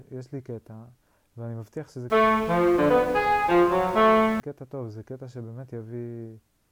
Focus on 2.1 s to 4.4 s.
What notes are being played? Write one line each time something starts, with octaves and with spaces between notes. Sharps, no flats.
A3
F3
D3
B3
G#4
F3
F#3
A3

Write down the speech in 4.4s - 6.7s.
קטע טוב, זה קטע שבאמת יביא,